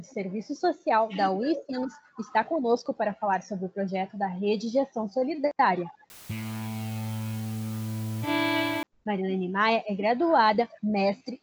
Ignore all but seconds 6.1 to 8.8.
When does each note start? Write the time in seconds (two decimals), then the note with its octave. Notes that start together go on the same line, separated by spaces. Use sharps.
6.30 A2
8.24 C#4 D4 E4 A4